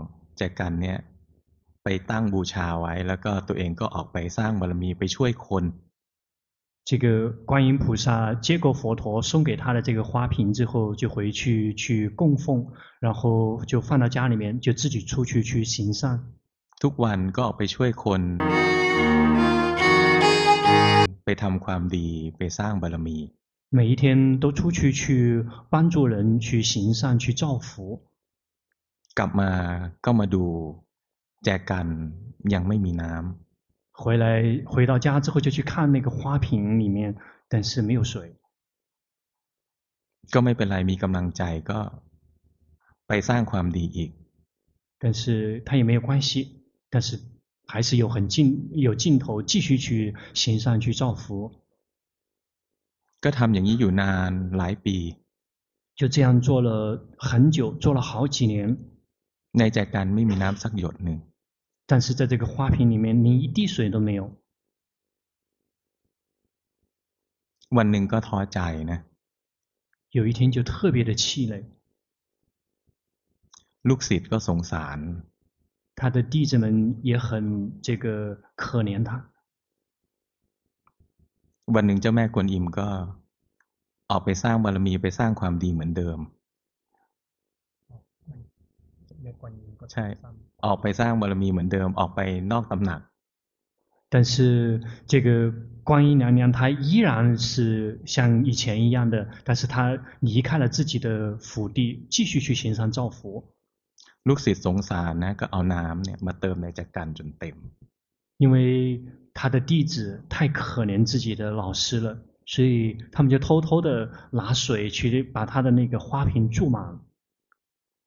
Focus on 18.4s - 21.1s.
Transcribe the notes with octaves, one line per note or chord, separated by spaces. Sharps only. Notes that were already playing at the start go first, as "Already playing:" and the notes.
Already playing: F2 D#3
F#4
D#2 D#3
F4
F2 D#3 F#4
G#4
G#2 D#3 G#4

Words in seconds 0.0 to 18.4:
แจกันเนี่ยไปตั้งบูชาไว้แล้วก็ตัวเองก็ออกไปสร้างบารมีไปช่วยคน这个观音菩萨接过佛陀送给他的这个花瓶之后，就回去去供奉，然后就放到家里面，就自己出去去行善。ทุกวันก็ออกไปช่วยคน